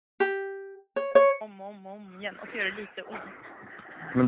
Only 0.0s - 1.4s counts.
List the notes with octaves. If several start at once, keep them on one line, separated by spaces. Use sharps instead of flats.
G4
C#5
C#5